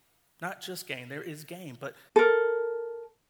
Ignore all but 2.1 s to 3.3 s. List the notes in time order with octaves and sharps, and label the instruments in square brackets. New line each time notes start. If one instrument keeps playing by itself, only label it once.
[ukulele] A4 A#4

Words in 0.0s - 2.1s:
not just gain, there is gain, but